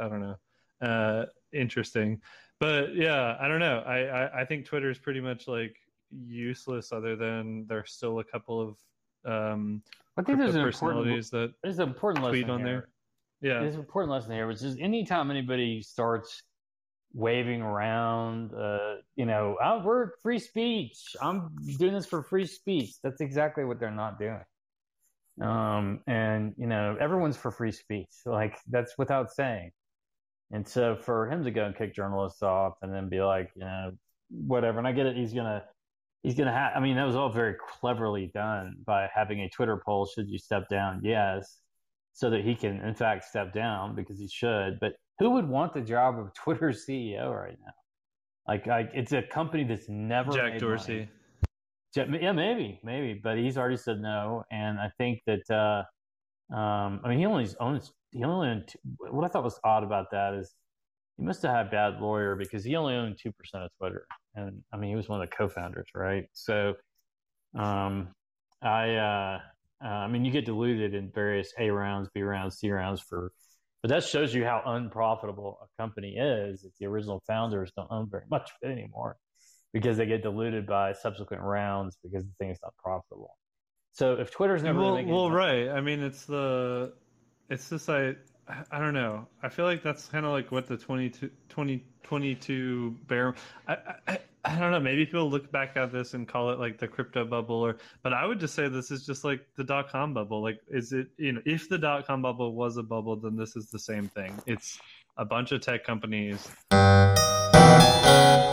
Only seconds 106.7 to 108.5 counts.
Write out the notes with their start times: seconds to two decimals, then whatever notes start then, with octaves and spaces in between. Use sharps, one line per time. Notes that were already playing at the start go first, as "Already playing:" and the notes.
106.72 G2
107.16 D#5
107.54 F2 B2 D#3 E3
107.80 G#5 A5
108.03 C#3 B3 C#4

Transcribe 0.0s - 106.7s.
I don't know. Uh, interesting, but yeah, I don't know. I, I I think Twitter is pretty much like useless, other than there's still a couple of um, I think there's an important personalities that there's an important lesson on here. there. Yeah, There's an important lesson here, which is anytime anybody starts waving around, uh, you know, oh, we're free speech. I'm doing this for free speech. That's exactly what they're not doing. Um, and you know, everyone's for free speech. Like that's without saying. And so for him to go and kick journalists off and then be like, you know, whatever. And I get it. He's gonna, he's gonna have. I mean, that was all very cleverly done by having a Twitter poll. Should you step down? Yes so that he can in fact step down because he should. But who would want the job of Twitter CEO right now? Like, like it's a company that's never Jack Dorsey. money. Yeah, maybe, maybe, but he's already said no, and I think that. Uh, um, I mean, he only owns. He only owned. Two, what I thought was odd about that is he must have had a bad lawyer because he only owned two percent of Twitter, and I mean, he was one of the co-founders, right? So, um, I. Uh, uh, I mean, you get diluted in various A rounds, B rounds, C rounds for, but that shows you how unprofitable a company is. If the original founders don't own very much of it anymore because they get diluted by subsequent rounds because the thing is not profitable. So if Twitter's never well, well, money- right. I mean, it's the, it's just I, I don't know. I feel like that's kind of like what the 22, 2022 bear. I, I, I don't know. Maybe people look back at this and call it like the crypto bubble, or. But I would just say this is just like the dot com bubble. Like, is it? You know, if the dot com bubble was a bubble, then this is the same thing. It's a bunch of tech companies